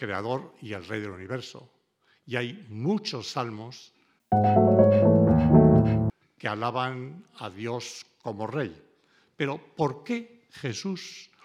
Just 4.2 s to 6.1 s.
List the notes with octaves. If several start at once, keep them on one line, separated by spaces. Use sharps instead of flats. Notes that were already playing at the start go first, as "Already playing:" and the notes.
G#2 F#5
F#5
F#3 A3 E5
C#5
G#2 C#5
E3 A3
D#2
D#3 F#3 A3
A2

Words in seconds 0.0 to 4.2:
creador y el rey del universo. Y hay muchos salmos